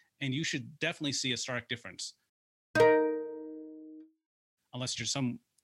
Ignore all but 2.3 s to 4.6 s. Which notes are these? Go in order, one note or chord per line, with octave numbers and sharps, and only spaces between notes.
D#4 A#4